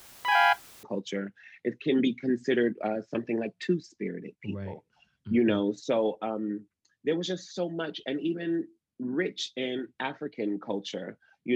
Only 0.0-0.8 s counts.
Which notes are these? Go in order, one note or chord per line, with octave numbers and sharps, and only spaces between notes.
F5 G5 G#5 B5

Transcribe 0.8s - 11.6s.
culture, it can be considered uh, something like two-spirited people Right. you know? So um there was just so much and even rich in african culture you